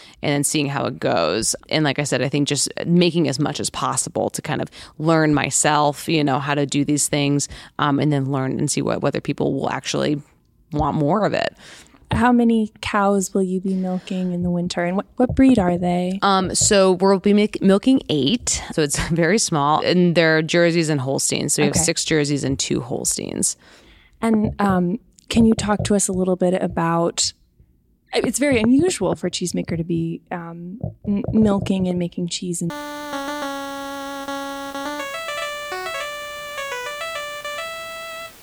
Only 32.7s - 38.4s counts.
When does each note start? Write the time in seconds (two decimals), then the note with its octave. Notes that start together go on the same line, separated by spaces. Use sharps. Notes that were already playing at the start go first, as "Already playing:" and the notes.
Already playing: D4
33.13 C#4
33.28 D4
33.42 C#4
34.28 C#4
34.74 C#4
34.85 D4
34.99 C#5
35.14 E5
35.28 D5
35.37 E5
35.42 D5
35.72 F#4
35.86 E5
35.94 C#5
36.00 D5
36.58 C#5
36.72 B4
36.86 D5
37.01 E5
37.15 D5
37.44 D5
37.58 E5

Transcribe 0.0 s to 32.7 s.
and then seeing how it goes. And like I said, I think just making as much as possible to kind of learn myself, you know, how to do these things, um, and then learn and see what whether people will actually want more of it. How many cows will you be milking in the winter, and what, what breed are they? Um, so we'll be make, milking eight, so it's very small, and they're jerseys and Holsteins. So we Okay. have six jerseys and two Holsteins. And um, can you talk to us a little bit about? It's very unusual for a cheesemaker to be um, m- milking and making cheese in